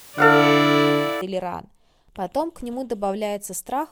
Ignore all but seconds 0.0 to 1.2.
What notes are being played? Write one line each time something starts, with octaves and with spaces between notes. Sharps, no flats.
D3 E4 A4 D5 F5 F#5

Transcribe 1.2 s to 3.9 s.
или ран. Потом к нему добавляется страх